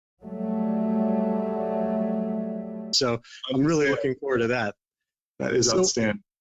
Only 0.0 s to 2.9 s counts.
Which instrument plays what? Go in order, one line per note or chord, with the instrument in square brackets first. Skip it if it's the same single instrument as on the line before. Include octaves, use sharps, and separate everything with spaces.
[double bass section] F#3 G3 A3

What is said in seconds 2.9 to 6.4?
So I'm really looking forward to that. That is so outstanding.